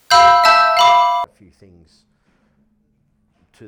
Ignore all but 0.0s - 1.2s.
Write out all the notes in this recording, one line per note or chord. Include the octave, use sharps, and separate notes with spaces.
F5 B5 E6 G6
E5 A5 E6 G6
F5 B5 D6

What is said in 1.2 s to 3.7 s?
a few things to